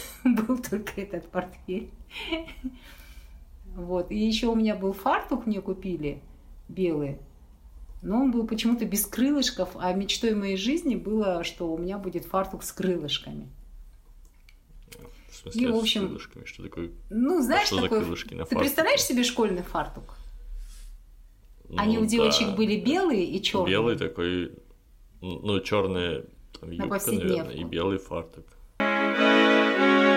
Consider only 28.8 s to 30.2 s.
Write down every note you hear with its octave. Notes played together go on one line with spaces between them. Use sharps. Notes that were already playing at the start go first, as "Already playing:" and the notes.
Already playing: G#3 C#4 E4
A3 C#4 E4 B4 D#5
G#3 C#4 F#4 C#5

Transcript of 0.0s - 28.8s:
Был только этот портфель. Вот. И еще у меня был фартук, мне купили белый. Но он был почему-то без крылышков, а мечтой моей жизни было, что у меня будет фартук с крылышками. В смысле, и, в общем, с крылышками? Что такое? Ну, знаешь, а что такой... крылышки на Ты представляешь себе школьный фартук? Ну, Они у девочек да. были белые и черные. Белый такой, ну, черная там, юбка, наверное, и белый фартук.